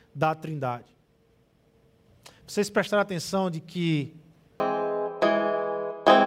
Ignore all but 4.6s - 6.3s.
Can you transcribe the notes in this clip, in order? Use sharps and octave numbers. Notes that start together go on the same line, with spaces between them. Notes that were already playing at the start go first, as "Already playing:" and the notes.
Already playing: E3 G#3 C4
E3 G#3
E3 G#3 C4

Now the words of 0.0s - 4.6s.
da Trindade. Vocês prestaram atenção de que